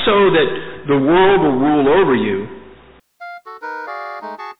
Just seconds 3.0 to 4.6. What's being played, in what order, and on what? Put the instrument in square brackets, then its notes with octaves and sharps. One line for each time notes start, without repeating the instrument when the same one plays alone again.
[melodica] F5
F#4 A4
D#4 A#4 B4
F#4 G#4 D5 F5
G#3 A3 D#4
F#4 G#4 A5 C#6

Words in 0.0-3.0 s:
so that the world will rule over you.